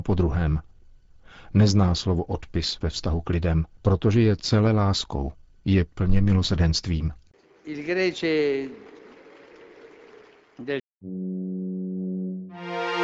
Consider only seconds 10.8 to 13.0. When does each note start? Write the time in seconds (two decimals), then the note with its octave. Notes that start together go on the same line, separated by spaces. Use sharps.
11.03 F#2
12.49 F3 A#4